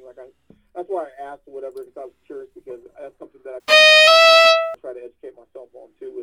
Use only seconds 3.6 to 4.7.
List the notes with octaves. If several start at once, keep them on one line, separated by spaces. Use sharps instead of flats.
D#5
E5